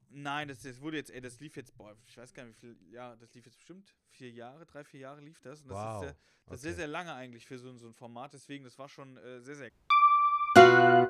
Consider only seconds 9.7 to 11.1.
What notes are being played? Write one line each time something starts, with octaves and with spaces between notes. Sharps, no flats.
D6
B2 F4 F#4 F5 F#6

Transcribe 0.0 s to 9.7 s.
Nein, das, das wurde jetzt, ey, das lief jetzt, boah, ich weiß gar nicht, wie viel, ja, das lief jetzt bestimmt vier Jahre, drei, vier Jahre lief das. Und das Wow, ist, sehr, das ist sehr, okay. sehr lange eigentlich für so, so ein Format, deswegen, das war schon äh, sehr, sehr